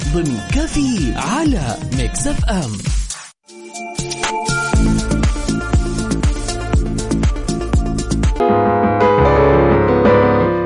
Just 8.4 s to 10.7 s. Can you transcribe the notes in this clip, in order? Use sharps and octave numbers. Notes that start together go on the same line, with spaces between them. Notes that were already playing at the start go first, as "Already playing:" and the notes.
Already playing: B3 F4 G#4
G#2
G#2
G#2
G#3 G#4 B4
C#2
D5
C#3 A4 C#5
F3
G#2
B3
G#2 B4 D5
B3
F3